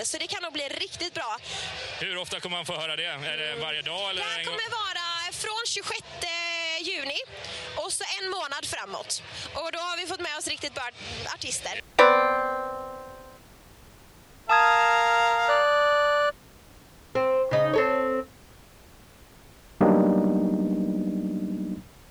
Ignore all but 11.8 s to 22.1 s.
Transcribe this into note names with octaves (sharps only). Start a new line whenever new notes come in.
B3 C4 D5
A#4 F5 A5 D#6 G#6
D5 F#6
C4
C#3 D#4
C4 A4 C#5
F#3 G3 A#3 B3 D4 D#4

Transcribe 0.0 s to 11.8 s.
Så det kan nog bli riktigt bra. Hur ofta kommer man få höra det? Är det varje dag? Eller Det här kommer vara från 26 juni och så en månad framåt. Och då har vi fått med oss riktigt bra artister.